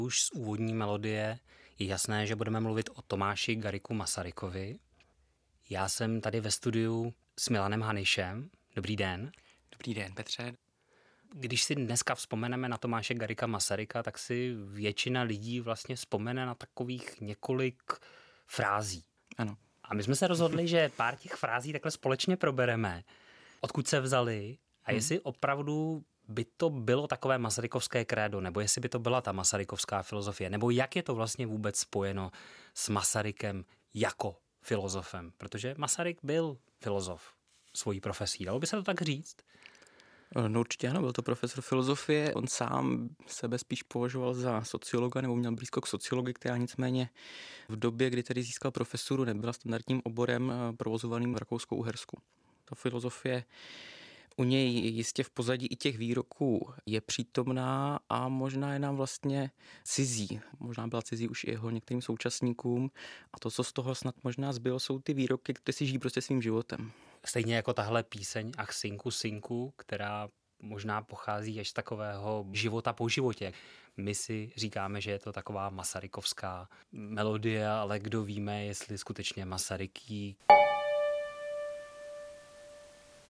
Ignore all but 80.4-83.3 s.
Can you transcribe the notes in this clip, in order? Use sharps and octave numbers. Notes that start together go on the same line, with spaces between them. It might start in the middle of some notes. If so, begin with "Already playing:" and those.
D5 G#5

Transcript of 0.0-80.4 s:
už z úvodní melodie je jasné, že budeme mluvit o Tomáši Gariku Masarykovi. Já jsem tady ve studiu s Milanem Hanišem. Dobrý den. Dobrý den, Petře. Když si dneska vzpomeneme na Tomáše Garika Masaryka, tak si většina lidí vlastně vzpomene na takových několik frází. Ano. A my jsme se rozhodli, že pár těch frází takhle společně probereme. Odkud se vzali a hmm. jestli opravdu by to bylo takové masarykovské krédo, nebo jestli by to byla ta masarykovská filozofie, nebo jak je to vlastně vůbec spojeno s Masarykem jako filozofem, protože Masaryk byl filozof svojí profesí, dalo by se to tak říct? No určitě ano, byl to profesor filozofie, on sám sebe spíš považoval za sociologa nebo měl blízko k sociologii, která nicméně v době, kdy tedy získal profesuru, nebyla standardním oborem eh, provozovaným v Rakouskou-Uhersku. Ta filozofie u něj jistě v pozadí i těch výroků je přítomná a možná je nám vlastně cizí. Možná byla cizí už i jeho některým současníkům a to, co z toho snad možná zbylo, jsou ty výroky, které si žijí prostě svým životem. Stejně jako tahle píseň Ach synku, synku, která možná pochází až z takového života po životě. My si říkáme, že je to taková masarykovská melodie, ale kdo víme, jestli skutečně Masaryk ji